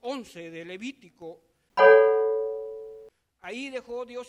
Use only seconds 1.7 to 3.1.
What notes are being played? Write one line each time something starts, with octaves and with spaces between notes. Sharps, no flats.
A4 C#5 D5 F#5 G#5 B5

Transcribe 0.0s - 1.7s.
11 de Levítico.